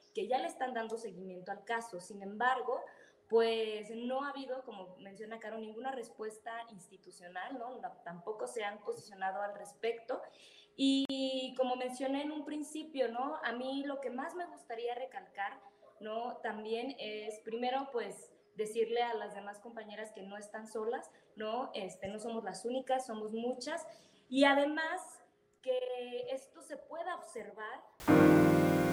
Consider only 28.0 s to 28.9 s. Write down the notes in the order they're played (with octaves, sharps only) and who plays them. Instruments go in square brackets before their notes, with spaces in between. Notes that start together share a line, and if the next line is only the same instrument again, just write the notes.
[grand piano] G2 F3 C4 F4 [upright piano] D#3